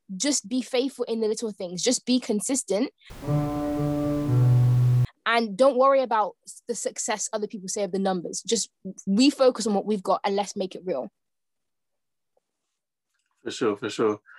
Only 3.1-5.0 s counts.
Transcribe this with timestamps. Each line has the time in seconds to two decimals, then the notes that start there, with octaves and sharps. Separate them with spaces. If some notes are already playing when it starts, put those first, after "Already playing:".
3.24 D3
3.75 D3
4.24 B2
4.75 B2